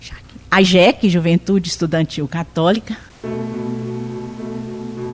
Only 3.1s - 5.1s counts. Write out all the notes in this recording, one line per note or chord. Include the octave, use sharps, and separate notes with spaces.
B2 A3
B2
B2
B2
B2 A3
B2
B2